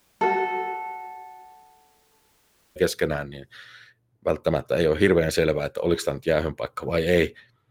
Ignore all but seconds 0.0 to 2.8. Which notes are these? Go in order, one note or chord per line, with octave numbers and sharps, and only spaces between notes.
F#4 A4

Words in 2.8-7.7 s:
keskenään, niin välttämättä ei ole hirveän selvää, että oliko tämä nyt jäähyn paikka vai ei.